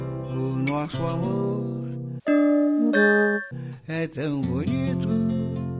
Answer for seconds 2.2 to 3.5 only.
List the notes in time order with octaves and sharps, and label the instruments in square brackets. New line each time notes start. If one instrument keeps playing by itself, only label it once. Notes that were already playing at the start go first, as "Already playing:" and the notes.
[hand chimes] D4 D#5 [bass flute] D5
[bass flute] A#3
[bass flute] G#3 [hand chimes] C#5 G6 A6